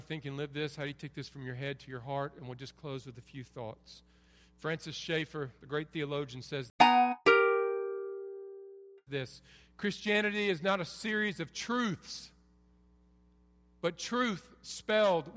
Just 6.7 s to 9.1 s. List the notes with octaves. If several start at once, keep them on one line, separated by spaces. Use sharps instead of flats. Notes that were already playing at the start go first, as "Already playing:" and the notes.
B3 F#5 G#5 A#5
G4 A#4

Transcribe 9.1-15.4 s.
this Christianity is not a series of truths, but truth spelled